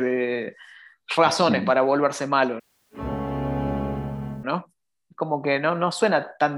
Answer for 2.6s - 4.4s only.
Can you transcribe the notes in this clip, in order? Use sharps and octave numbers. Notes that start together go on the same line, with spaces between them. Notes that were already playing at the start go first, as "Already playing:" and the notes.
C#2 B2 A3 C#4